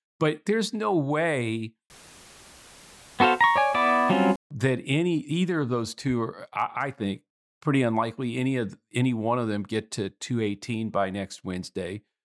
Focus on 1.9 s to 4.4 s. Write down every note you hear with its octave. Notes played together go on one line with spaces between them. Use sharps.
B3 F#4 A4 C5 F5
A#5 C#6
C#5 D5 G#5
B3 E4 D5 D6
F#3 G3 C4 C#4 F4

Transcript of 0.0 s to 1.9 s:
But there's no way